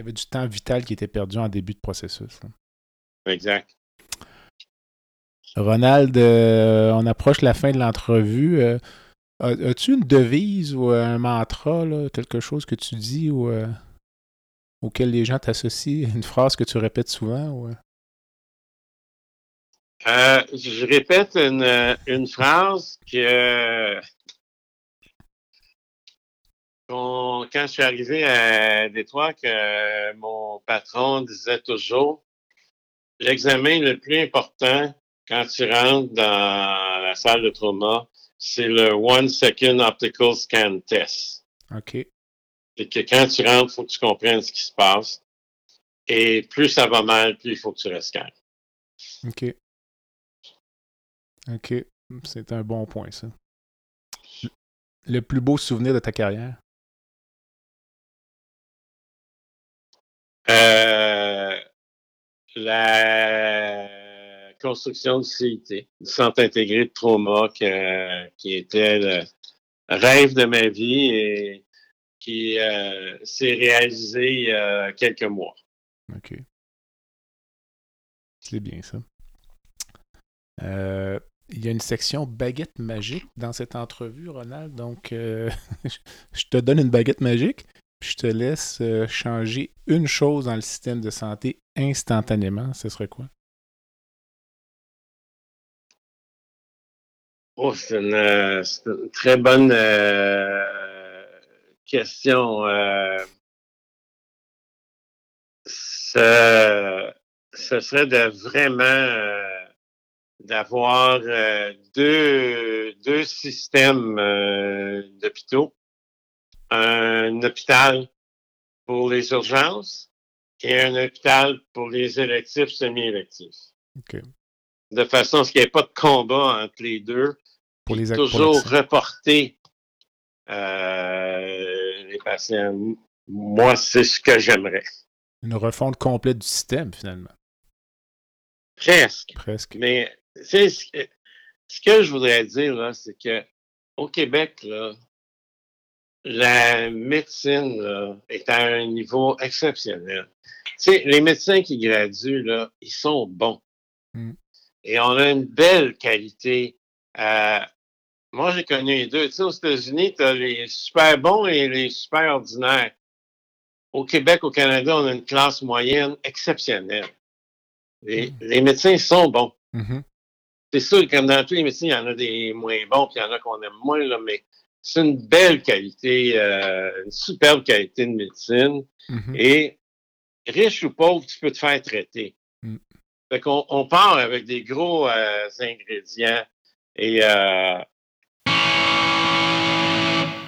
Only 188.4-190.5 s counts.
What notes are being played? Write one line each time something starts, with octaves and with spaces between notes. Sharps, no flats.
E3 C#4